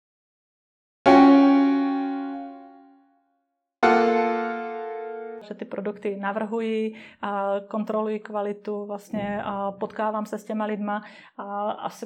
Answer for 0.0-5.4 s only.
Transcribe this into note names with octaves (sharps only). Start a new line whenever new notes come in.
C#4 F4 F#4 G5
A#3 F4 A4 F#5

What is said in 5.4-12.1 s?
že ty produkty navrhuji, a kontroluji kvalitu, vlastně a potkávám se s těma lidma a asi